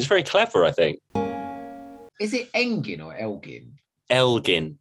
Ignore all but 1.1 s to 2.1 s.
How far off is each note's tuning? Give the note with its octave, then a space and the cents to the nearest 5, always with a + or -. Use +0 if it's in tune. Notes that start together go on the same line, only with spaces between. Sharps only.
A#3 +0 C#4 +0 G#5 +0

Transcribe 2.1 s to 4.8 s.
Is it Engin or Elgin? Elgin.